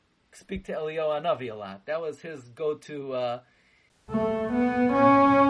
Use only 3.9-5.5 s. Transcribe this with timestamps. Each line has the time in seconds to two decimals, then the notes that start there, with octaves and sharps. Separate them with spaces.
4.10 A3
4.52 B3
4.93 C#4